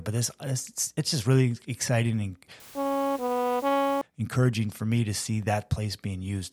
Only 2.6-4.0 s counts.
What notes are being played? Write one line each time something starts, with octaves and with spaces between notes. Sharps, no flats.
C#4
B3
C#4